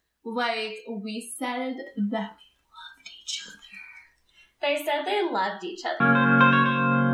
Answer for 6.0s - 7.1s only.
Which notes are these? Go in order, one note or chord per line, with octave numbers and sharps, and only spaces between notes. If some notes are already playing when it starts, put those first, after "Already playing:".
Already playing: C#3 F#3 A#3 C#4
C5
C5
C#5
C5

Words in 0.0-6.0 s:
Like we said that They said they loved each other.